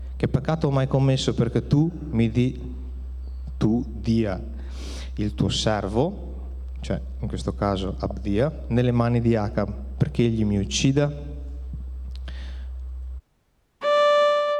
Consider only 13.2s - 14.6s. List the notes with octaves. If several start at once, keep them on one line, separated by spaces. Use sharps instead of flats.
D5